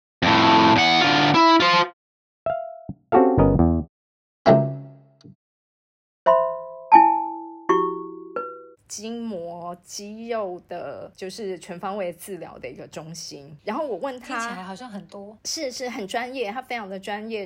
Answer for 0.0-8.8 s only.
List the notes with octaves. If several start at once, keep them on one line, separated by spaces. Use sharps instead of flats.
F2 A2
E2 F#5
D3 F4
E4
F4 C5
E5 F5
C4 C#4 F#4 G4 A4 F5
G1 B3 C#4 A#4 D#5
E2
C#2 D#3 F#3 A3 C4
C5 E5 B5 C6
E4 G#5 A5
E4 F#4 G4 C#6
B4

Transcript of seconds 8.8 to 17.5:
筋膜、肌肉的，就是全方位治疗的一个中心。然后我问他，听起来好像很多，是是很专业，他非常的专业。